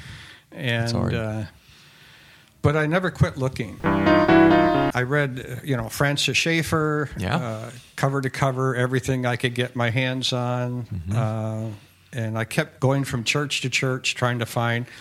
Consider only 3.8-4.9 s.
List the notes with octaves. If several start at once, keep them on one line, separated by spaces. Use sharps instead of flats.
G2 E3
D#4 F4
G2 E3 E4 F#4
D#4 F4
C#3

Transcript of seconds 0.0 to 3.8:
and hard. uh, but I never quit looking.